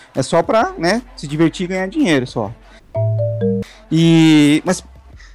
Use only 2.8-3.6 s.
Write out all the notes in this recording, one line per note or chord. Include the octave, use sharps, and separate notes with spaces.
A2 E5
D5
G3 A#4